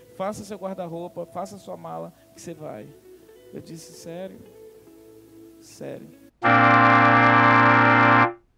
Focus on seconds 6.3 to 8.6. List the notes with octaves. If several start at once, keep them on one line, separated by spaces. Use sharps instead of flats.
A#2 A#3 C4 D4